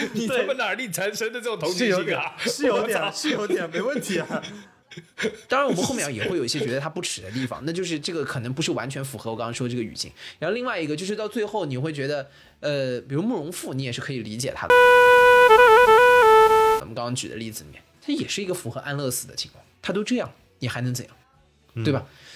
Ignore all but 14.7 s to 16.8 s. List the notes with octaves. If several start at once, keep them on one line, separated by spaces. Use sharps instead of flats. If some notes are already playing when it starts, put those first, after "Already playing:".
Already playing: B4
A4
B4
A4
B4
A4
B4
A4
A4